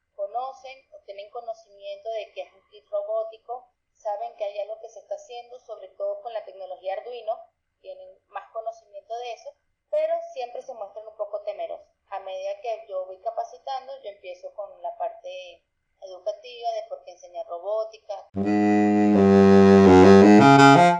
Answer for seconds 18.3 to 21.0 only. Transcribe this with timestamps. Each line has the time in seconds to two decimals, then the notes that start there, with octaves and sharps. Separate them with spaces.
18.36 G2
18.43 G#2
19.15 G2
19.86 F#2
20.04 G2
20.22 G#2
20.40 C#3
20.58 C#3
20.75 F3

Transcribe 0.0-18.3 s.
conocen o tienen conocimiento de que es un kit robótico, saben que hay algo que se está haciendo, sobre todo con la tecnología Arduino, tienen más conocimiento de eso, pero siempre se muestran un poco temerosos. A medida que yo voy capacitando, yo empiezo con la parte educativa de por qué enseñar robótica,